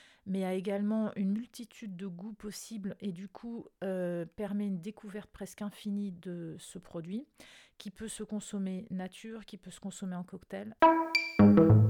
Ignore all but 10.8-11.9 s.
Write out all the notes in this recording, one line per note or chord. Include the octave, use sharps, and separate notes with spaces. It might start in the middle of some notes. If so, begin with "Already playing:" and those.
E4
D7
G#2
E3
A2